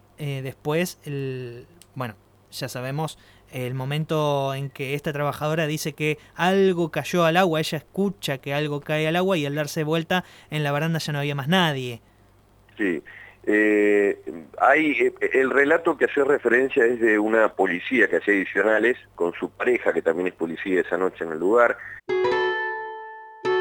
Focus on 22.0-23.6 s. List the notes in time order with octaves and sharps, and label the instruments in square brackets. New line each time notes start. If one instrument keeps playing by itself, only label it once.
[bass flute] F#4 [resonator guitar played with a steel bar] G#4
[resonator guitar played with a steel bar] B4
A4
[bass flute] F#4 [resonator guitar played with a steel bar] A4